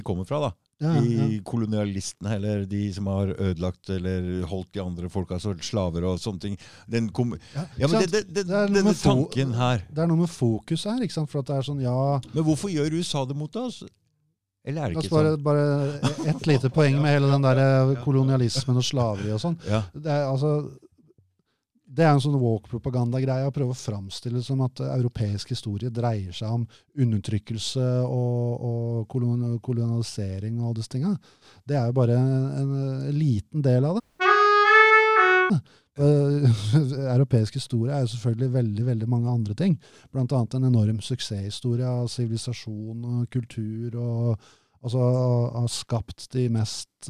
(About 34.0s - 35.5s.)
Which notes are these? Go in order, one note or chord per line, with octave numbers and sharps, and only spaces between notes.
F#4
G#4
A4
A4
F#4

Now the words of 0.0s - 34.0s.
kommer fra, da. Ja, De ja. kolonialistene, eller de som har ødelagt eller holdt de andre folka som slaver og sånne ting. Den kom, Ja, ja, men det, det, det, denne tanken her Det er noe med fokus her. ikke sant? For at det er sånn, ja Men hvorfor gjør USA det mot oss? Eller er det ikke bare, sånn? bare ett lite poeng med hele den der eh, kolonialismen og slaveri og sånn. Ja. Det er, altså, det er en sånn walk-propaganda-greie å prøve å framstille det som at eh, europeisk historie dreier seg om undertrykkelse og, og kolon kolonialisering og alle disse tinga. Det er jo bare en, en liten del av